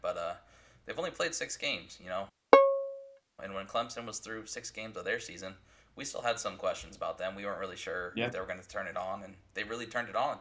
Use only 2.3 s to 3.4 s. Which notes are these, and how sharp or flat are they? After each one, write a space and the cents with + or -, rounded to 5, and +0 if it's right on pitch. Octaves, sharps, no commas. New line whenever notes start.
C#5 -20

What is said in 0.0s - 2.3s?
But uh, they've only played six games, you know.